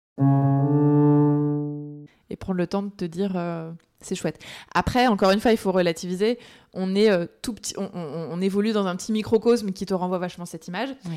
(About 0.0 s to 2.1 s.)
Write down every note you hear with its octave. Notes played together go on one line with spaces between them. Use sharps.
C#3
D3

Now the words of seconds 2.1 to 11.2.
et prendre le temps de te dire euh, c'est chouette. Après, encore une fois, il faut relativiser. On est euh, tout petit, on, évolue dans un petit microcosme qui te renvoie vachement cette image.